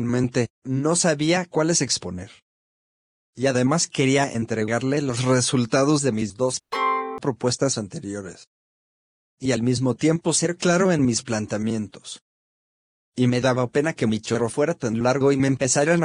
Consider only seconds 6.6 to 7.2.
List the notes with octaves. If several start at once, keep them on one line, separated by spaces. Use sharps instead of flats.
A3 C4 G4 C6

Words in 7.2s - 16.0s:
propuestas anteriores. Y al mismo tiempo ser claro en mis planteamientos y me daba pena que mi chorro fuera tan largo y me empezaran